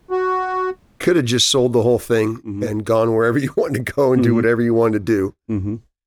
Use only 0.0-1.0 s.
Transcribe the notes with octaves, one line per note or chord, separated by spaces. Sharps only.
F#4